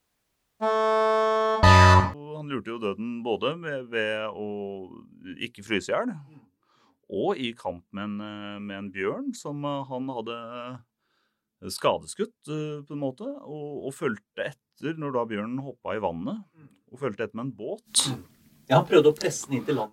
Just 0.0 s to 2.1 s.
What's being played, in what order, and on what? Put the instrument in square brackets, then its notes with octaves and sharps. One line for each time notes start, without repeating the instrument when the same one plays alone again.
[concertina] A3
[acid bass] F#2 [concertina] D#5 A5 B5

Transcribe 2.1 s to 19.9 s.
Han lurte jo døden både ved, ved å ikke fryse i hjel, og i kamp med en, eh, med en, bjørn som eh, han hadde skadeskutt på en måte, og, og fulgte etter når da bjørnen hoppa i vannet, og fulgte etter med en båt. Ja, Han prøvde å presse den inn til land.